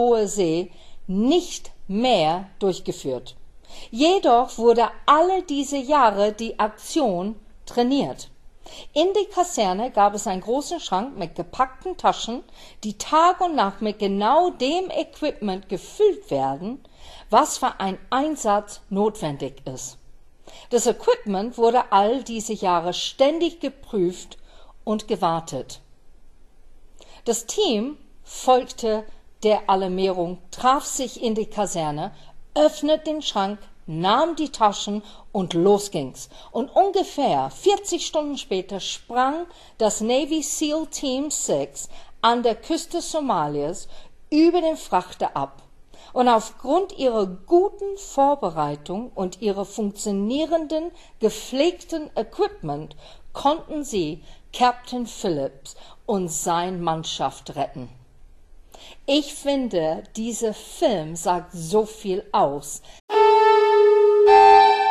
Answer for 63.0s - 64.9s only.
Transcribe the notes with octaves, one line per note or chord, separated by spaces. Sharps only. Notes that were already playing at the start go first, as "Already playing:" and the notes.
G#4 A4
G5 A5